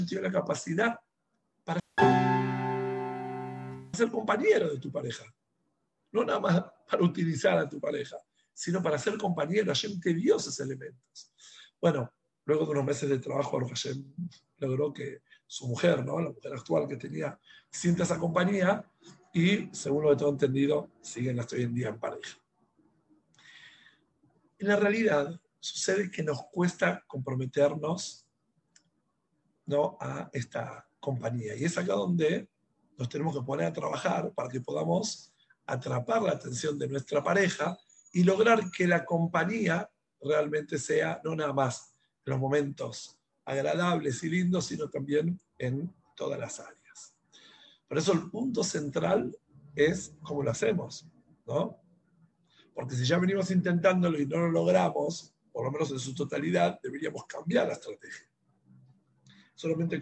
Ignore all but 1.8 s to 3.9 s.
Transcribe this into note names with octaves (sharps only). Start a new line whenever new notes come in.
C3 G3 F#4 G4 A5 G#6